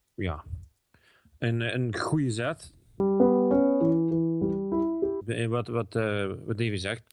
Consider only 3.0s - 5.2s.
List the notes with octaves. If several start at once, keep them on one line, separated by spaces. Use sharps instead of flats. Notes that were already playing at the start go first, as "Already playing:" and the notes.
Already playing: G3
B3
C#4
E3
E3
G3
E4
G4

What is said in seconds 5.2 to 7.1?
Wat, wat, eh, wat Davy zegt.